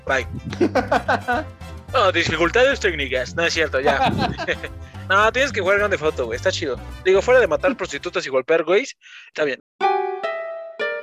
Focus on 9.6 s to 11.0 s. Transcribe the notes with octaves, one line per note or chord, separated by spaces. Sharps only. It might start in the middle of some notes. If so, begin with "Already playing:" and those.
F#4 G4 G#5
D#5 E5
A#4 D5